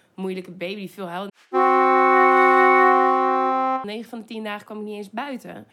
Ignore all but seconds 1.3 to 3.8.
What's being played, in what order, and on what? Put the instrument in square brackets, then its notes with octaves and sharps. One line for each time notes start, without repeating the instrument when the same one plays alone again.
[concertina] C4 [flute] F#4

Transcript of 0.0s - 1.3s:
moeilijke baby die veel huilde.